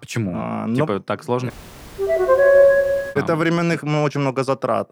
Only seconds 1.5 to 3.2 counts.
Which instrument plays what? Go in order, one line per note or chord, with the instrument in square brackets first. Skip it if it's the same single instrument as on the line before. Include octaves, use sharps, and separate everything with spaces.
[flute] G4
E5
F#4
C5
C#5